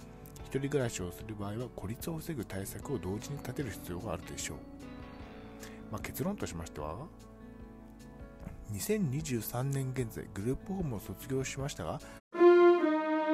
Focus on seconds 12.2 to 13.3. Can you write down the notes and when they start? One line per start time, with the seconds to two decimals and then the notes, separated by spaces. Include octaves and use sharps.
12.36 F4
12.85 D#4